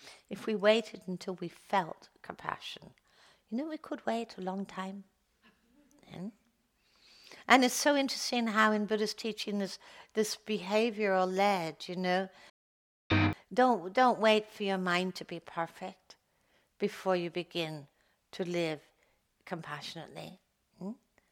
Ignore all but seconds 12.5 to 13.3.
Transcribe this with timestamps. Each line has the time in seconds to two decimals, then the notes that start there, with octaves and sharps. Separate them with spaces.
13.11 E2 G2 D#3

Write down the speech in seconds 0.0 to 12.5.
If we waited until we felt compassion, you know, we could wait a long time. And it's so interesting how in Buddhist teaching this this behavioral led, you know,